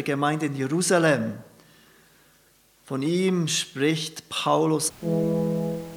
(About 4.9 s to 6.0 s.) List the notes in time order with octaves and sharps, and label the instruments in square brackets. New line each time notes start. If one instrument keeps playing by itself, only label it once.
[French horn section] E3 G#3